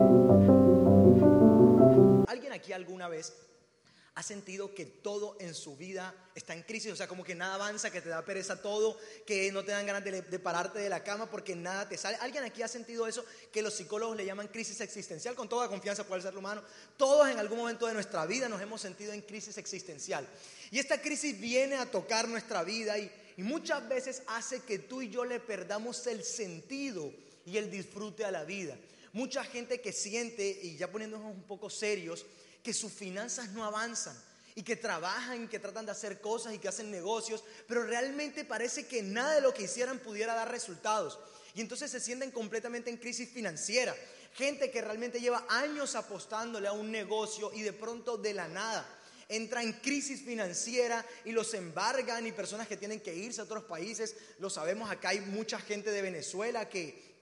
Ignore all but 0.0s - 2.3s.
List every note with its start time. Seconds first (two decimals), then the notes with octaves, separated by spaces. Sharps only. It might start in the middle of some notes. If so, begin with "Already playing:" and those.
Already playing: B2 G3 C4 E5
0.10 B2
0.29 G2 D5
0.48 C4
0.66 F#3
0.86 G2
1.04 B2
1.22 D4
1.41 A3
1.59 B2
1.78 C3 E5
1.97 G3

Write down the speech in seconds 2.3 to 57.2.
¿Alguien aquí alguna vez ha sentido que todo en su vida está en crisis? O sea, como que nada avanza, que te da pereza todo, que no te dan ganas de, pararte de la cama porque nada te sale. ¿Alguien aquí ha sentido eso que los psicólogos le llaman crisis existencial? Con toda confianza el ser humano. Todos en algún momento de nuestra vida nos hemos sentido en crisis existencial. Y esta crisis viene a tocar nuestra vida y, y muchas veces hace que tú y yo le perdamos el sentido y el disfrute a la vida. Mucha gente que siente, y ya poniéndonos un poco serios, que sus finanzas no avanzan y que trabajan y que tratan de hacer cosas y que hacen negocios, pero realmente parece que nada de lo que hicieran pudiera dar resultados. Y entonces se sienten completamente en crisis financiera. Gente que realmente lleva años apostándole a un negocio y de pronto de la nada entra en crisis financiera y los embargan y personas que tienen que irse a otros países. Lo sabemos, acá hay mucha gente de Venezuela que